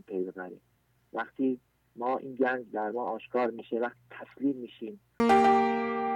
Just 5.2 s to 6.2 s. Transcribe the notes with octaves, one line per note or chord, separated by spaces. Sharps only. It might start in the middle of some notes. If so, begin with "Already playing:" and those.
Already playing: A#3
G4
G4